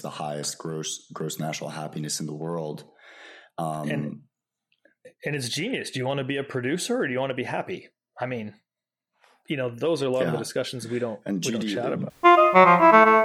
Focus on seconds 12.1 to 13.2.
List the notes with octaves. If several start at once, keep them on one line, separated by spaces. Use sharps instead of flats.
F4
D#5
F#3
F3
E4
A3
A3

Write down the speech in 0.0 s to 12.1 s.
the highest gross, gross national happiness in the world. Um, and, and it's genius. Do you want to be a producer or do you want to be happy? I mean, you know, those are a lot yeah. of the discussions we don't and we GD, don't chat about.